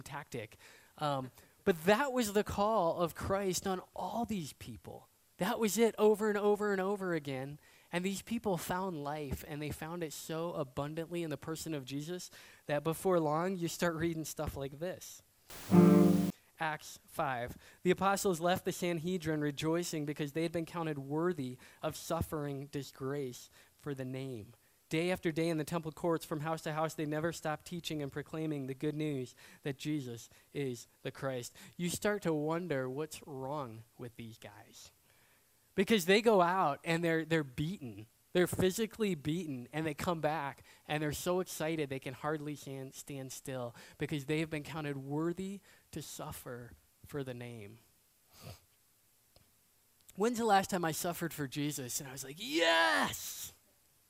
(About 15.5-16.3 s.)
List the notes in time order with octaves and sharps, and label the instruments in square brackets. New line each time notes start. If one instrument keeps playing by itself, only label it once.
[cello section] G2 D3 F3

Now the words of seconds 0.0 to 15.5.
tactic. Um, but that was the call of Christ on all these people. That was it over and over and over again. And these people found life, and they found it so abundantly in the person of Jesus that before long you start reading stuff like this.